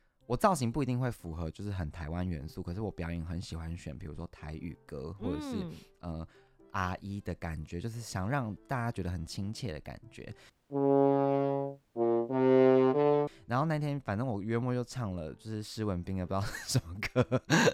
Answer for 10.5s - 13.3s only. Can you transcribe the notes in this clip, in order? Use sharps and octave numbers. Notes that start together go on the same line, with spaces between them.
C#3
A#2
C3
D3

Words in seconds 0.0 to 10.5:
我造型不一定会符合，就是很台湾元素，可是我表演很喜欢选，比如说台语歌或者是、嗯、呃。阿姨的感觉就是想让大家觉得很亲切的感觉，